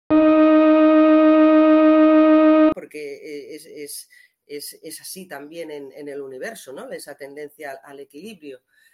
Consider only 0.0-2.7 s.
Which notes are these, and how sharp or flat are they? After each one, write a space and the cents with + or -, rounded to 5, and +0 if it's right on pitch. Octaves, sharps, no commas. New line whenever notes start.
D#4 +0